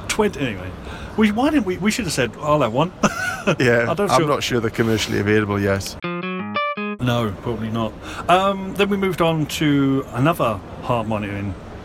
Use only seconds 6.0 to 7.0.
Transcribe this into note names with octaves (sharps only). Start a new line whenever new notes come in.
F3
F#3
G#2
D5
G#3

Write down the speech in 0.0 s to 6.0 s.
Twenty. Anyway, we why didn't we? We should have said, "I'll have one." Yeah, I don't I'm feel- not sure they're commercially available yet.